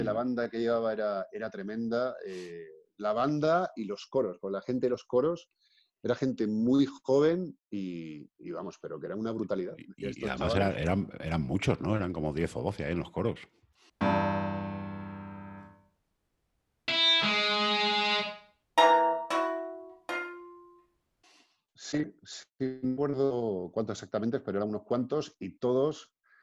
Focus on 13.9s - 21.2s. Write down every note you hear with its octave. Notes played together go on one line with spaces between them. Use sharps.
E2 G2
E4
G#3
E3 A#3 A#5
E4 F#4
F4